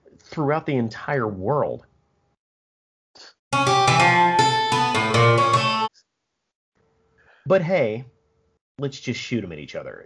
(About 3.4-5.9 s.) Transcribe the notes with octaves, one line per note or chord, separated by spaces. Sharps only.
C#4
G4
E3
F3
A4
B3
A2
A#2
C#4
A3